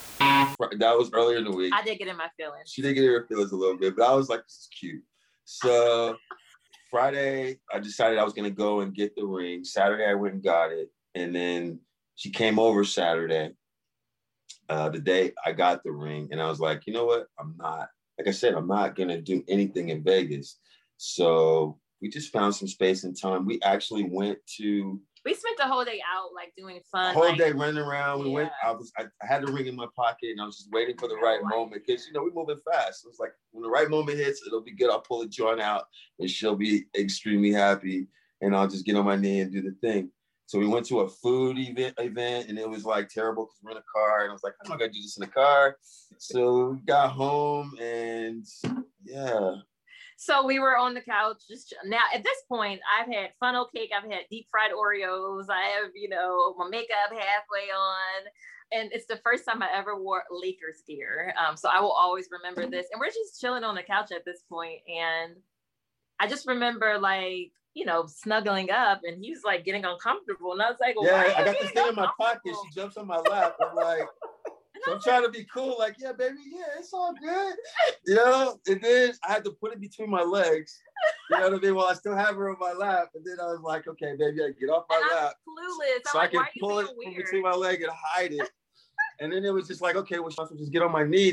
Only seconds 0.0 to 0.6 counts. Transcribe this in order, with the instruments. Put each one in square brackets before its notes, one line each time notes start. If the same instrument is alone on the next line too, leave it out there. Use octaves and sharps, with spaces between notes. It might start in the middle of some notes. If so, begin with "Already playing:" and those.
[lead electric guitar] C#3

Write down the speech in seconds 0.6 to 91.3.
that was earlier in the week. i did get in my feelings She did get in her feelings a little bit, but I was like, this is cute. So Friday, I decided I was gonna go and get the ring. Saturday, I went and got it, and then she came over Saturday, uh, the day I got the ring, and I was like, you know what? I'm not. Like I said, I'm not gonna do anything in Vegas. So we just found some space and time. We actually went to we spent the whole day out like doing fun whole like, day running around. We went. I was. I, I had the ring in my pocket, and I was just waiting for the right Right. moment because you know we're moving fast. It was like when the right moment hits, it'll be good. I'll pull a joint out, and she'll be extremely happy, and I'll just get on my knee and do the thing. So we went to a food event, event, and it was like terrible because we're in a car, and I was like, I'm not gonna do this in the car. So we got home, and yeah, So we were on the couch. Just now, at this point, I've had funnel cake. I've had deep fried Oreos. I have, you know, my makeup halfway on. and it's the first time I ever wore Lakers gear. Um, so I will always remember this. And we're just chilling on the couch at this point, and I just remember like you know snuggling up, and he was like getting uncomfortable, and I was like, well, yeah, I got this thing in my pocket. She jumps on my lap. I'm like. So I'm trying to be cool, like, yeah, baby, yeah, it's all good. You know, and then I had to put it between my legs. You know what I mean? While I still have her on my lap. And then I was like, okay, baby, I get off my and lap. Clueless. So I'm I like, can pull it from weird? between my leg and hide it. and then it was just like, okay, well, I should just get on my knee